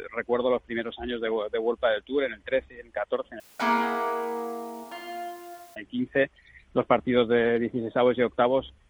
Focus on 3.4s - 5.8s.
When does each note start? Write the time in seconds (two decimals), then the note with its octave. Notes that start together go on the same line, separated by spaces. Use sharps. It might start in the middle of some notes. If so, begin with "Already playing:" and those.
3.60 A#3 E4 G#4 F#5
4.91 F4